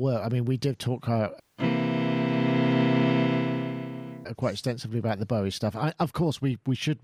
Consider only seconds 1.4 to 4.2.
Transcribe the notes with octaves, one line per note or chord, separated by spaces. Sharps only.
C3 E3 A#3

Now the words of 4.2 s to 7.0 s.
quite extensively about the Bowie stuff. I, of course, we we should